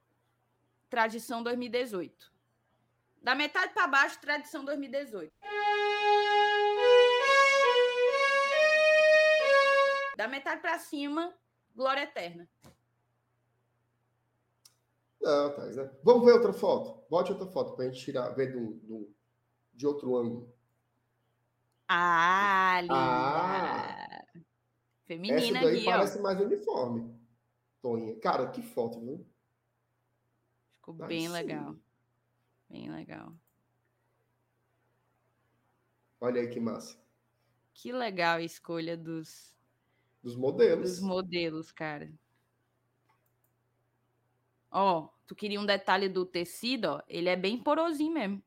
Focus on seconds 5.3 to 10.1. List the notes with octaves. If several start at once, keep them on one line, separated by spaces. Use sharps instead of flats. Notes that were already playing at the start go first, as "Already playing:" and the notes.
G#4
B4
C#5
B4
C#5
D#5
C#5